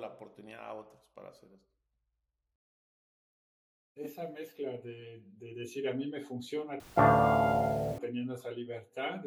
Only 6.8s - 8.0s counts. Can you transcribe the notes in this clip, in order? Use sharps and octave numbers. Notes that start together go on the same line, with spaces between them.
A1 D2 D4 F5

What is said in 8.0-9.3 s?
teniendo esa libertad,